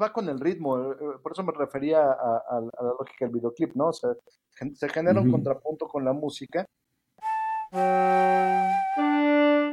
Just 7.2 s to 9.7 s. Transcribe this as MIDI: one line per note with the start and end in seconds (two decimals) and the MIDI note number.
7.23 7.62 81
7.74 8.76 54
7.74 9.16 79
8.98 9.70 62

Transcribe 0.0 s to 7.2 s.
va con el ritmo, por eso me refería a, la lógica del videoclip, ¿no? O sea, se genera un contrapunto con la música,